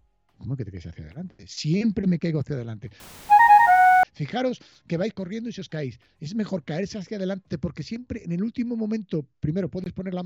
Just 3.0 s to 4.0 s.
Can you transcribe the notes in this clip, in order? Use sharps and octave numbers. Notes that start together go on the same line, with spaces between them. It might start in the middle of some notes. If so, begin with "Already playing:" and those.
G#5
A#5
G#5
A#5
F#5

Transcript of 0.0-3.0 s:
¿Cómo que te caes hacia adelante? Siempre me caigo hacia adelante.